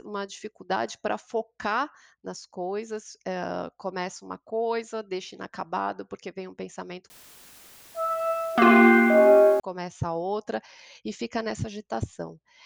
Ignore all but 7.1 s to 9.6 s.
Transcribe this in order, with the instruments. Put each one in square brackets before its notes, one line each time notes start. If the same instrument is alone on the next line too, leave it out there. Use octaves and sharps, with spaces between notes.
[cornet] E5
[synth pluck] A#3 F4 [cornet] G4 [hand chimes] F#6 C7
[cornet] C#4 [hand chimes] G4 D#5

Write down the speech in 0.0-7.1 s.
uma dificuldade para focar nas coisas. É, começa uma coisa, deixa inacabado porque vem um pensamento,